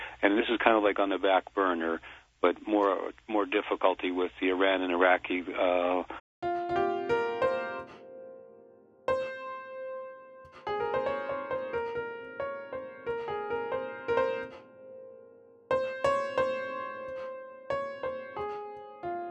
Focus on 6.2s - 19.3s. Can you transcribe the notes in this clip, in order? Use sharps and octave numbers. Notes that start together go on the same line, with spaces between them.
F4
F4
G4
A#4
C5
C5
G#4
A#4
C5
C#5
C#5
C5
A#4
A#4
C#5
C5
A#4
G#4
A#4
C5
A#4
C5
C5
C#5
C5
C#5
C5
G#4
F4